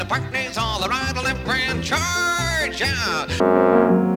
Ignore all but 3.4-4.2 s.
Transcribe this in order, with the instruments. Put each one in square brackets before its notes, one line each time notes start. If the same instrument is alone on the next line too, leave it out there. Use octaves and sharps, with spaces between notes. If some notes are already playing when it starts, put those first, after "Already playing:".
Already playing: [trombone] F#2 [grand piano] G#3 C4
[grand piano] C4
A#3
F#3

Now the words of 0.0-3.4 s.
The partners all the right left grand charge out.